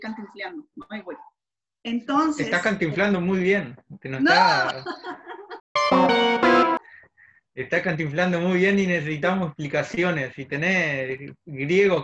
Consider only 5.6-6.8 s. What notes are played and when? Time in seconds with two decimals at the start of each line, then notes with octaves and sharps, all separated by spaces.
5.75 D5 C6
5.91 F#3 C4
6.09 A#3 F#5
6.43 B3 E4 F4 C5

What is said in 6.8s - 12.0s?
está cantinflando muy bien y necesitamos explicaciones. Si tenés griegos